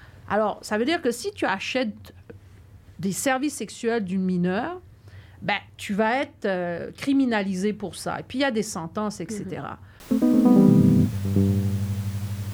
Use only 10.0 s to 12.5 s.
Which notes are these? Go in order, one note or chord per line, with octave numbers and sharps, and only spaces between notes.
A3 C4
B3 D#4
A3 C4
G3 B3
E3 G3
B2 D#3
F#2
G2
A2
G2
G2
G2
A2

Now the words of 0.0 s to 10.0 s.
Alors, ça veut dire que si tu achètes des services sexuels d'une mineure, ben, tu vas être euh, criminalisé pour ça. Et puis, il y a des sentences, etc.